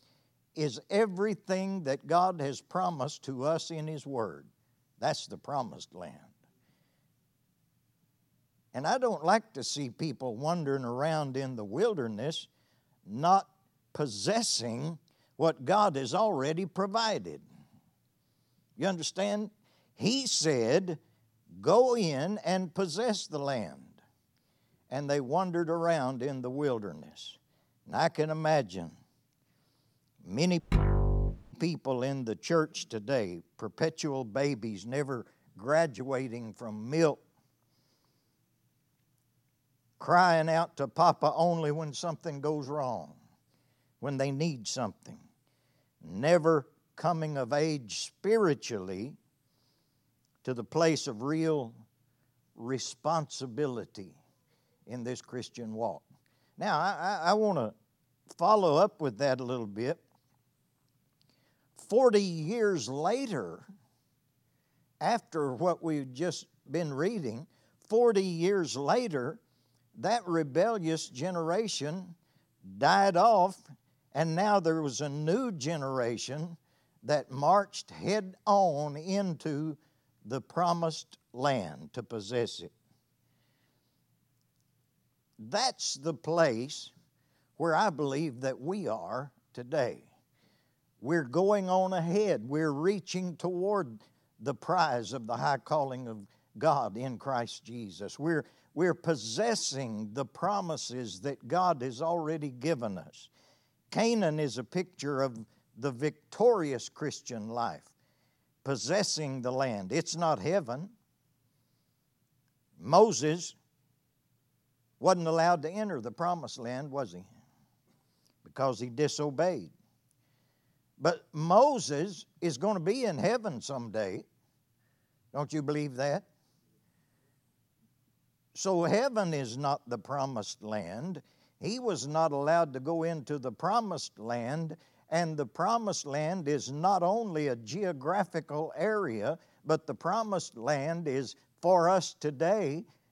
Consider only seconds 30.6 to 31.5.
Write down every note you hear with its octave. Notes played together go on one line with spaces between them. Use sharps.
G1 F4